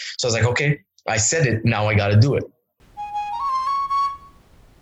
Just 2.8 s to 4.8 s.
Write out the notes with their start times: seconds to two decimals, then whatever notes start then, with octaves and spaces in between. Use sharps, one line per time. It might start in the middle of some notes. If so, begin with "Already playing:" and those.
2.97 G#5
3.13 G#5
3.32 A#5
3.40 C#6
3.49 C6
3.67 C#6
3.90 C#6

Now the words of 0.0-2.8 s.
So I was like, okay, I said it, now I got to do it.